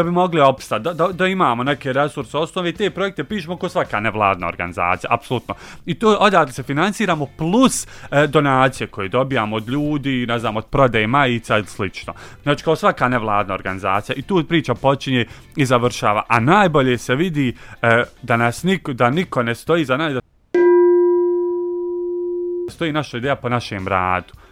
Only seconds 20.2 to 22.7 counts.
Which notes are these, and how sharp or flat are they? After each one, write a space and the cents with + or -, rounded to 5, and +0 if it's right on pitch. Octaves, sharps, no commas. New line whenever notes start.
F4 +15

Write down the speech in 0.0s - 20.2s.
bi mogli opstati, da, da, da imamo neke resurse osnove i te projekte pišemo ko svaka nevladna organizacija, apsolutno. I to odatle se financiramo plus e, donacije koje dobijamo od ljudi, ne znam, od prodaje majica i slično. Znači kao svaka nevladna organizacija i tu priča počinje i završava. A najbolje se vidi e, da nas niko, da niko ne stoji za nas, da